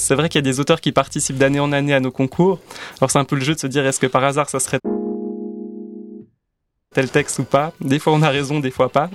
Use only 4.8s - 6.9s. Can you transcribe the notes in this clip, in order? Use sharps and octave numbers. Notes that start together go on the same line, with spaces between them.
G#3 A#3 D#4 F4 G#4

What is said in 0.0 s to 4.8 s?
C'est vrai qu'il y a des auteurs qui participent d'année en année à nos concours. Alors c'est un peu le jeu de se dire est-ce que par hasard ça serait